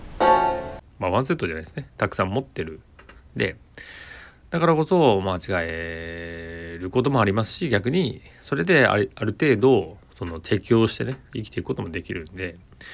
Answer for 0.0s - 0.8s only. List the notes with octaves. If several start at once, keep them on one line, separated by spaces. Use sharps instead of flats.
F3 A3 C#4 F#4